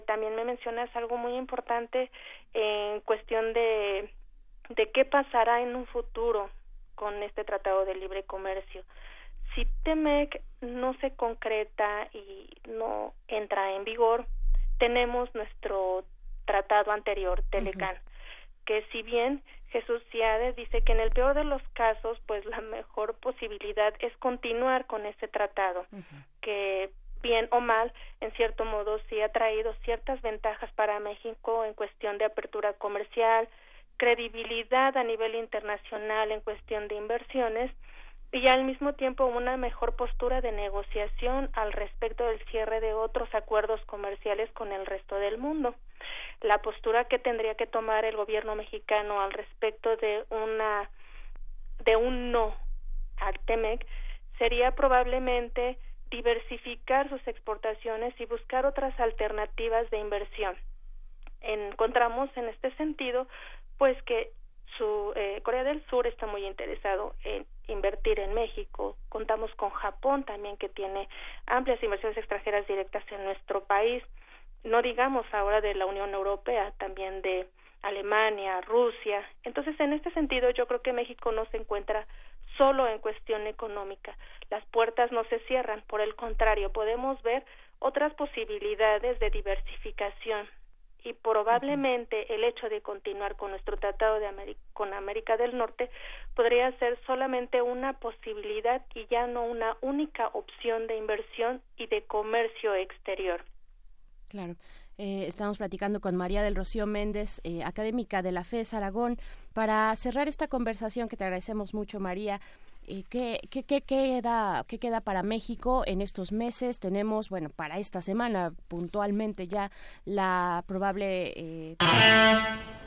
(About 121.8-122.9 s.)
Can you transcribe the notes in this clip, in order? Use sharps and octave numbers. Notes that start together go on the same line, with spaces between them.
F3
E3
A#2
A3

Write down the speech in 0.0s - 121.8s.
también me mencionas algo muy importante en cuestión de, de qué pasará en un futuro con este tratado de libre comercio. Si TEMEC no se concreta y no entra en vigor, tenemos nuestro tratado anterior, Telecan, que si bien Jesús Ciades dice que en el peor de los casos, pues la mejor posibilidad es continuar con ese tratado, que bien o mal, en cierto modo sí ha traído ciertas ventajas para México en cuestión de apertura comercial, credibilidad a nivel internacional en cuestión de inversiones y al mismo tiempo una mejor postura de negociación al respecto del cierre de otros acuerdos comerciales con el resto del mundo. La postura que tendría que tomar el gobierno mexicano al respecto de una de un no al TEMEC sería probablemente diversificar sus exportaciones y buscar otras alternativas de inversión. Encontramos en este sentido pues que su eh, Corea del Sur está muy interesado en invertir en México. Contamos con Japón también que tiene amplias inversiones extranjeras directas en nuestro país. No digamos ahora de la Unión Europea, también de Alemania, Rusia. Entonces, en este sentido, yo creo que México no se encuentra solo en cuestión económica. Las puertas no se cierran, por el contrario, podemos ver otras posibilidades de diversificación y probablemente el hecho de continuar con nuestro tratado de con América del Norte podría ser solamente una posibilidad y ya no una única opción de inversión y de comercio exterior. Claro. Eh, estamos platicando con María del Rocío Méndez, eh, académica de la FES Aragón. Para cerrar esta conversación, que te agradecemos mucho, María, ¿qué, qué, qué, queda, ¿qué queda para México en estos meses? Tenemos, bueno, para esta semana puntualmente ya la probable, eh,